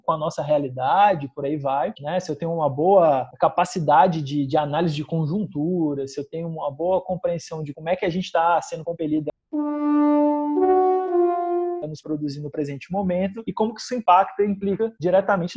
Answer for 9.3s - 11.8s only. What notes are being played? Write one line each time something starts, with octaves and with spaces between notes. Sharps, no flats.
D4
F#4
F4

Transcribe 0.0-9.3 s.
com a nossa realidade, por aí vai, né? se eu tenho uma boa capacidade de, de análise de conjuntura, se eu tenho uma boa compreensão de como é que a gente está sendo compelido